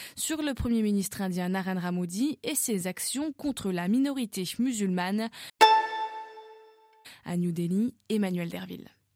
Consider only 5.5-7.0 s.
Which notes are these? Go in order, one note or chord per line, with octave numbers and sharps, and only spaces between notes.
A4 A5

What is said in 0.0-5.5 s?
sur le Premier ministre indien Narendra Modi et ses actions contre la minorité musulmane.